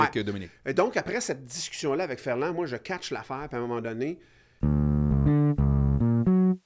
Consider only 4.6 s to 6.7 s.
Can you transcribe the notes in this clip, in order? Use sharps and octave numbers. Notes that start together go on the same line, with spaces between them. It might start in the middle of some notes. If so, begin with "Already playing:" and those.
D2
C#2
D3
C#2
A#2
F#3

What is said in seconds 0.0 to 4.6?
avec euh, Dominique. Et donc, après cette discussion-là avec Ferland, moi, je catch l'affaire, puis à un moment donné,